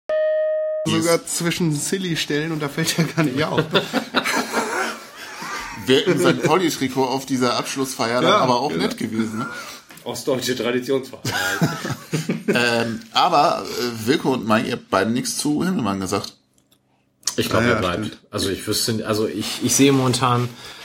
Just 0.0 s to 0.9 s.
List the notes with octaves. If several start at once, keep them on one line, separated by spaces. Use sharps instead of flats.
D#5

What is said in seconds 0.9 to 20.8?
gehst. sogar zwischen Silly stellen und da fällt ja gar nicht auf. Wäre im St. Pauli-Trikot auf dieser Abschlussfeier dann Ja, aber auch genau. nett gewesen. Ne? Ostdeutsche Traditionsverein. Ähm, aber äh, Wilko und Mai, ihr habt beiden nichts zu Himmelmann gesagt. Ich glaube, Ja, ja, er bleibt. stimmt. Also ich wüsste, also ich, ich sehe momentan